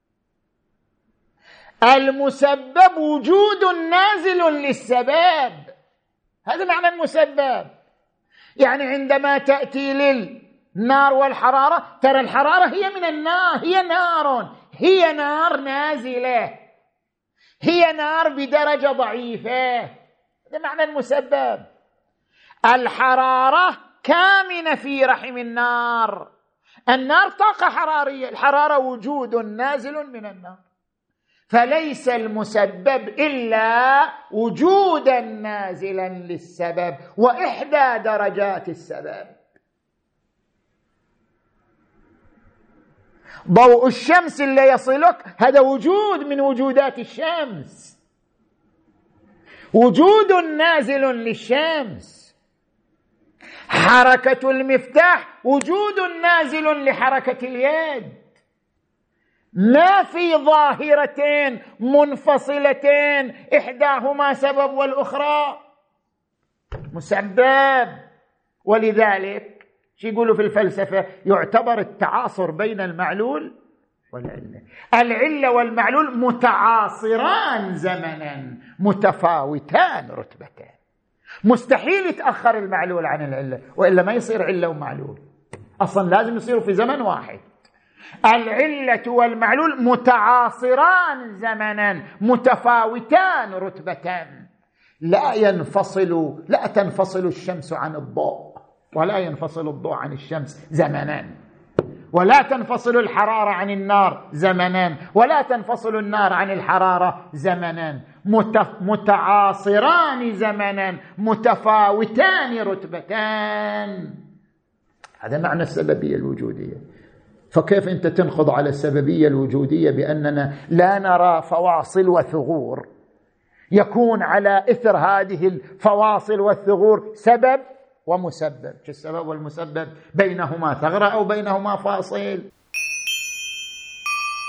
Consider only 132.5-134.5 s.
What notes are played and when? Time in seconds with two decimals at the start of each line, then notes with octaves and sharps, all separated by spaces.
132.74 D#7 E7
133.07 E7 G7
134.06 D6 D#7